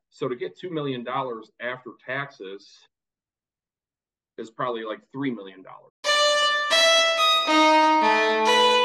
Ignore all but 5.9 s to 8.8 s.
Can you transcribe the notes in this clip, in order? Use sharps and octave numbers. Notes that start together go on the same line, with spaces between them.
D5
E5
D#6
D#4
A3
B4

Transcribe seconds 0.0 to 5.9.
So to get $2 million after taxes is probably like $3 million,